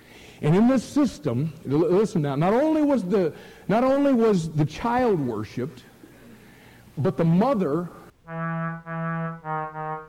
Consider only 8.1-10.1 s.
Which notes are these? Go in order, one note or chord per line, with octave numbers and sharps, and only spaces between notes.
E3
E3
D#3
D#3